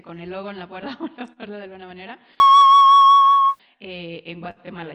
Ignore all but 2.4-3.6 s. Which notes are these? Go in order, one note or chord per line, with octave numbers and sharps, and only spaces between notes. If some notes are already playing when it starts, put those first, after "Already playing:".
Already playing: C#6